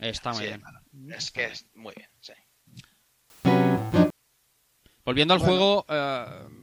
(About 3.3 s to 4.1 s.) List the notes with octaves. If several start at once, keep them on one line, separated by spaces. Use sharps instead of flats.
C3 F#3 C#4 E4 F#4 B4
A2
F#2 A2 F3 F#3 D4 D#4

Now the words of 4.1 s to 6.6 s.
Volviendo al Bueno. juego, eh,